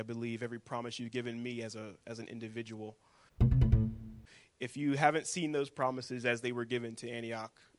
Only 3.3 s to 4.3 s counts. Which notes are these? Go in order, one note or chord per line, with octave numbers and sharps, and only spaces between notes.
A#2
C3
A2
A2